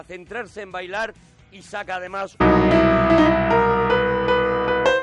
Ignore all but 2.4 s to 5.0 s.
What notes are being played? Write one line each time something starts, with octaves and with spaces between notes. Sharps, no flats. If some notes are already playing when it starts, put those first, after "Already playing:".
Already playing: C2 B2 F#3 D#4
E4
E4
D#4
E4
A#4
B4
B4
B4
C5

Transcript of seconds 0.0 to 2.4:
centrarse en bailar y saca además